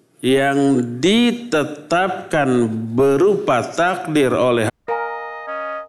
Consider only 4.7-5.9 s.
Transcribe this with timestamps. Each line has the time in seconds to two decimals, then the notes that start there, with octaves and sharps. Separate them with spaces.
4.88 A#4 D#5 F5 G#5 A#5
5.47 C#4 D#5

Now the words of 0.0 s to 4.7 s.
yang ditetapkan berupa takdir oleh